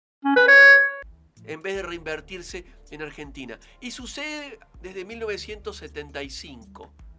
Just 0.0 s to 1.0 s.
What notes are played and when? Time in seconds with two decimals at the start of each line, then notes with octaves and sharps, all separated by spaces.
0.25 C#4
0.36 B4
0.48 C#5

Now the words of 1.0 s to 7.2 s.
en vez de reinvertirse en Argentina. Y sucede desde 1975.